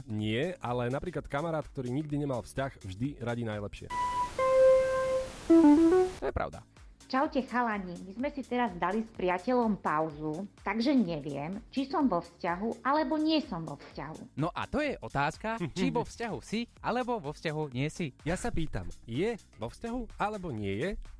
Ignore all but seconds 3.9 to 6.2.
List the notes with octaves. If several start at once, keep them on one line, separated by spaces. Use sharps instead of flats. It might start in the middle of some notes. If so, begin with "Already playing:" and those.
Already playing: B5
C5
E4
D4
E4
F#4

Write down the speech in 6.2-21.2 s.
To je pravda. Čaute chalani, my sme si teraz dali s priateľom pauzu, takže neviem, či som vo vzťahu, alebo nie som vo vzťahu. No a to je otázka, či vo vzťahu si, alebo vo vzťahu nie si. Ja sa pýtam, je vo vzťahu alebo nie je?